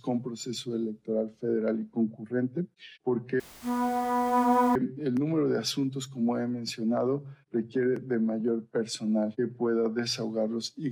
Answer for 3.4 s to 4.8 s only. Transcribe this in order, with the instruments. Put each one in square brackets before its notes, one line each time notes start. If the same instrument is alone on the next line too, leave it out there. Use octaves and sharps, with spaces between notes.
[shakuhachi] B3